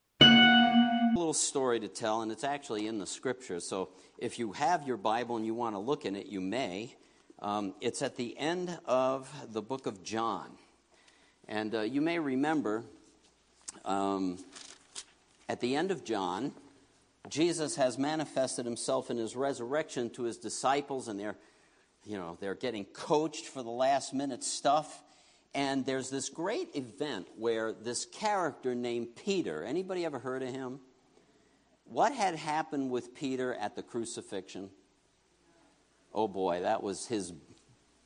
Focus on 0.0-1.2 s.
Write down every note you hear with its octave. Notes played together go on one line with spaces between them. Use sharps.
A#3 F#5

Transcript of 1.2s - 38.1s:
little story to tell, and it's actually in the scripture. So if you have your Bible and you want to look in it, you may. Um, it's at the end of the book of John. And uh, you may remember um, at the end of John, Jesus has manifested himself in his resurrection to his disciples, and they're you know, they're getting coached for the last minute stuff. And there's this great event where this character named Peter, anybody ever heard of him? What had happened with Peter at the crucifixion? Oh boy, that was his